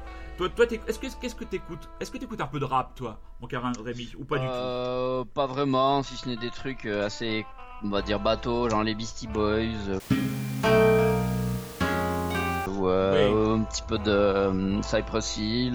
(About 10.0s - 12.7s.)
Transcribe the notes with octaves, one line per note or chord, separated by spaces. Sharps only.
C3 G#3 C4
B1 A3 D#4 G5
A#3
F2 G#3 C#4
G4 F#5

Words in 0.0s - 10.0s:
toi, toi, est-ce que qu'est-ce que t'écoutes Est-ce que t'écoutes un peu de rap, toi, mon carin Rémi, ou pas du tout? Euh, Pas vraiment, si ce n'est des trucs assez, on va dire bateaux, genre les Beastie Boys,